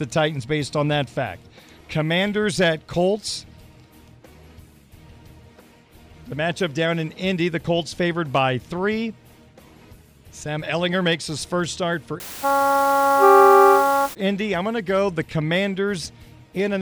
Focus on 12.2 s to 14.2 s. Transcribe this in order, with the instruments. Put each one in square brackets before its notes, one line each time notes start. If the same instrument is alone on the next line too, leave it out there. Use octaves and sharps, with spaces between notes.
[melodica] C#4
[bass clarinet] G4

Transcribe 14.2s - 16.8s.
Indy. I'm going to go the Commanders in an